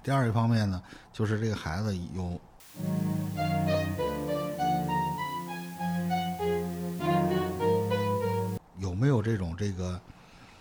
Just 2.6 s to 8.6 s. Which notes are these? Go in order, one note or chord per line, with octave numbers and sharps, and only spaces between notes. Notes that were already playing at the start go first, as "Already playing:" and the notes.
G#2 D#3 F#3
F#2 D#3 F#3 F5
D#5
D2 D3 F3 B4
D5
D#2 D3 F3 F#5
A#5
F2 F3 B5
G#5
F#2 F3 G#5
F#5
F2 F3 G#4
F2 D#3 F#3 F4
F#4
G#2 F3 A#4
B4
G#2 F#3 A#4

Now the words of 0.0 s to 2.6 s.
第二一方面呢，就是这个孩子有